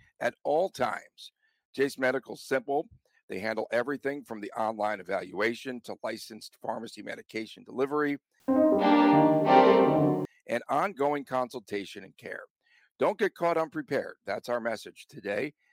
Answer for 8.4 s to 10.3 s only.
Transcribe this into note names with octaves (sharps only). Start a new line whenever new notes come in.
C4
D#4
G3
A#3 D4 G4
D#3
G3
F#3 A3 C4 G4 A#4 D5
G3
G3
F#3
D#3
D3
F#3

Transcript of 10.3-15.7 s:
and ongoing consultation and care. Don't get caught unprepared. That's our message today.